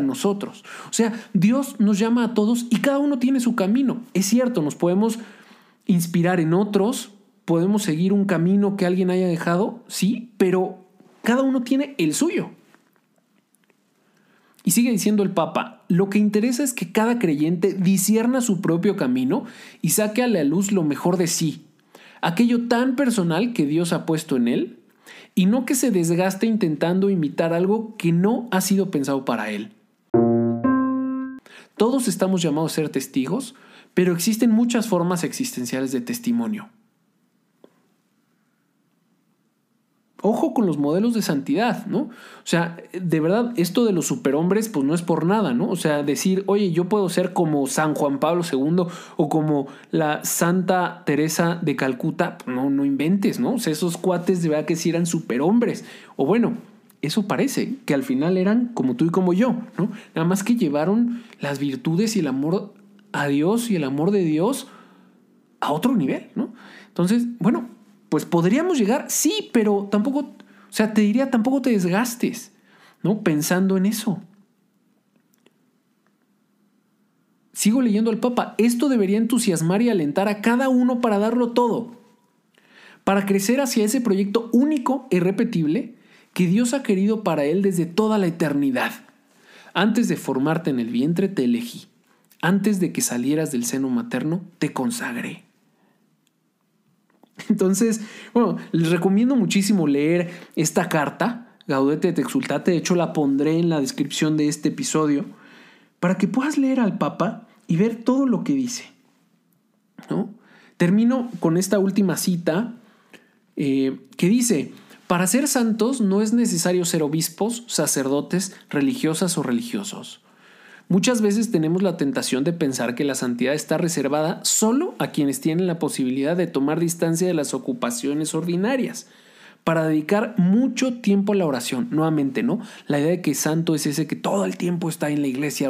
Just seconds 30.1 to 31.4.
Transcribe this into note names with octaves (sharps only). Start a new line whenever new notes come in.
A#2
C4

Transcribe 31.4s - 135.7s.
Todos estamos llamados a ser testigos, pero existen muchas formas existenciales de testimonio. Ojo con los modelos de santidad, ¿no? O sea, de verdad, esto de los superhombres, pues no es por nada, ¿no? O sea, decir, oye, yo puedo ser como San Juan Pablo II o como la Santa Teresa de Calcuta, pues no, no inventes, ¿no? O sea, esos cuates de verdad que sí eran superhombres. O bueno, eso parece, que al final eran como tú y como yo, ¿no? Nada más que llevaron las virtudes y el amor a Dios y el amor de Dios a otro nivel, ¿no? Entonces, bueno, pues podríamos llegar, sí, pero tampoco, o sea, te diría, tampoco te desgastes, ¿no? Pensando en eso. Sigo leyendo al Papa, esto debería entusiasmar y alentar a cada uno para darlo todo, para crecer hacia ese proyecto único e irrepetible que Dios ha querido para él desde toda la eternidad. Antes de formarte en el vientre te elegí, antes de que salieras del seno materno te consagré. Entonces, bueno, les recomiendo muchísimo leer esta carta, Gaudete et Exultate, de hecho la pondré en la descripción de este episodio, para que puedas leer al Papa y ver todo lo que dice. ¿no? Termino con esta última cita eh, que dice, para ser santos no es necesario ser obispos, sacerdotes, religiosas o religiosos. Muchas veces tenemos la tentación de pensar que la santidad está reservada solo a quienes tienen la posibilidad de tomar distancia de las ocupaciones ordinarias para dedicar mucho tiempo a la oración. Nuevamente, ¿no? La idea de que santo es ese que todo el tiempo está en la iglesia